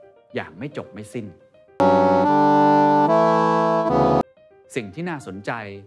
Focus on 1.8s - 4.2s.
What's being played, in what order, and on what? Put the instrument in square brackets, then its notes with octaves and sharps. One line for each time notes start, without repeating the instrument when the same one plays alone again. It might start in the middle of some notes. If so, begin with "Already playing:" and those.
Already playing: [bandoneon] G2 F#3 C#4
D3 G3 D4
E3 A3 E4
D2 C#3 E3 B3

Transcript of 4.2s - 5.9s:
สิ่งที่น่าสนใจ